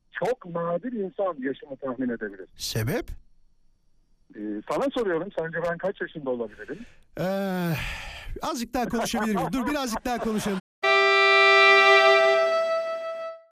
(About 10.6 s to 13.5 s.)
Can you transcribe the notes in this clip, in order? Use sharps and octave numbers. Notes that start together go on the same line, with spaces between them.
G4 E5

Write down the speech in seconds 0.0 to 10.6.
çok nadir insan yaşımı tahmin edebilir. Sebep? Ee, sana soruyorum, sence ben kaç yaşında olabilirim? Ee, azıcık daha konuşabilir miyim? Dur birazcık daha konuşalım.